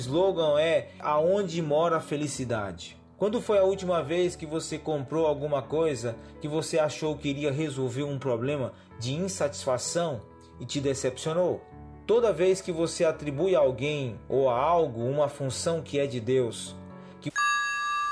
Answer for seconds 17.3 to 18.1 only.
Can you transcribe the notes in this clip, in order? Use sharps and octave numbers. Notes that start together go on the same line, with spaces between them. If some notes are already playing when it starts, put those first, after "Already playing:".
D6 G#6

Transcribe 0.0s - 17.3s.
slogan é Aonde mora a felicidade. Quando foi a última vez que você comprou alguma coisa que você achou que iria resolver um problema de insatisfação e te decepcionou? Toda vez que você atribui a alguém ou a algo uma função que é de Deus, que